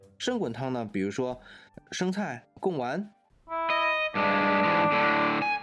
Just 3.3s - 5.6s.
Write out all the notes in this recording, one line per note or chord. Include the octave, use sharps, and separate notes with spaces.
E4
D#5
G2 G#3 D4
G#2 E3 G#3
A2 D3
G#5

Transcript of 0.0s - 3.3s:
生滚汤呢，比如说生菜贡丸，